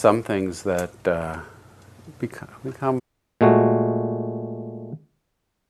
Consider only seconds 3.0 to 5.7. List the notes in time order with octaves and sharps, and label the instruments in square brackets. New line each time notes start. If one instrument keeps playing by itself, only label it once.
[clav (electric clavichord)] A#2 G#3 A3 F#4